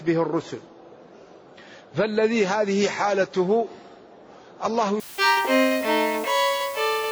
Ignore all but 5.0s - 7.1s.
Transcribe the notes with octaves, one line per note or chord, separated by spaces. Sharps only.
G4 A#5
C4 D#5
A3 D#4
C#5 B5
A4 D5